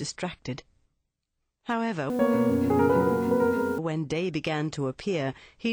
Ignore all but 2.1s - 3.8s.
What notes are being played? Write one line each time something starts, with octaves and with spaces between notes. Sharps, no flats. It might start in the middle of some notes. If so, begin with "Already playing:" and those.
Already playing: B3
A#3 C#5
B2
F#2
F3
G#4
C#3 A#4
B4
F#3
A#4
A#3
F2
B4
B3 A#4
G#3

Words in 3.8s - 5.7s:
when day began to appear, he